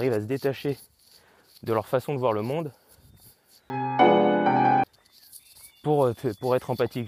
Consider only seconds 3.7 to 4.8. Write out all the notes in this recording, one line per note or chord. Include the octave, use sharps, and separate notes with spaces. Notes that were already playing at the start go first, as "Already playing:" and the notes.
Already playing: C3 G#5
F3 G#3 B3 D4 F#5
C3 G5
G#5
G5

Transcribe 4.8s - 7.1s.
pour, euh, être empathique.